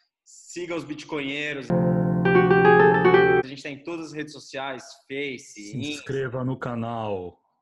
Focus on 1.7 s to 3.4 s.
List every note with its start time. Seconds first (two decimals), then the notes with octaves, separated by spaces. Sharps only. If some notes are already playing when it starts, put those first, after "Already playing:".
Already playing: D2 C3 F3
2.25 G4
2.35 F#4
2.50 G4
2.65 G#4
2.79 A4
2.94 A4
3.05 F#4
3.14 G4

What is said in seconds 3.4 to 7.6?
A gente está em todas as redes sociais, Face, Se inscreva no canal.